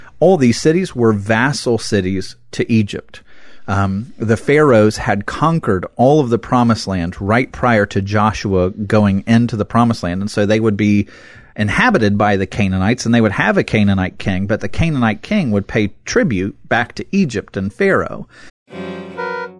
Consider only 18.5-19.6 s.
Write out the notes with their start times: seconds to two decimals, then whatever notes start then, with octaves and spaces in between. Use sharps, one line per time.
18.69 F#2 F3 G3
19.17 F#3 A#4 B4